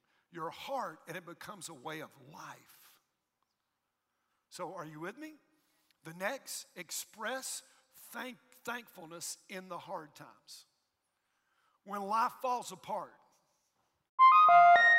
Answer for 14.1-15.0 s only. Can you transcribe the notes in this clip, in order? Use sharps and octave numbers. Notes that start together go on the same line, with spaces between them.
C6
D#6
F5
A#6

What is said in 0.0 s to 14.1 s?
your heart and it becomes a way of life. So, are you with me? The next, express thank, thankfulness in the hard times. When life falls apart,